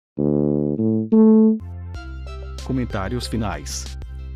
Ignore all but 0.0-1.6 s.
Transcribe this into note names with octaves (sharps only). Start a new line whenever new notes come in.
D2
A2
A3